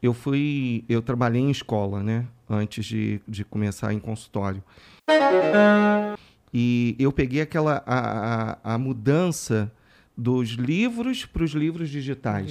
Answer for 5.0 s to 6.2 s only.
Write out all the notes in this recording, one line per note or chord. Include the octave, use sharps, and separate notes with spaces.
D#4
C#4
F#3
D#3
G#3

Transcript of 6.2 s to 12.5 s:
E eu peguei aquela. a, a, a mudança dos livros para os livros digitais.